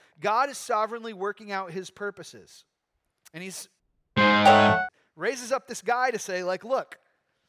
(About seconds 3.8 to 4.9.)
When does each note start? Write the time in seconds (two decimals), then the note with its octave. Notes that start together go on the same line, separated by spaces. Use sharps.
4.17 G#2 G#3 C5
4.45 A3 C#5 F#5 G5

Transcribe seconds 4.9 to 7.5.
raises up this guy to say, like, look,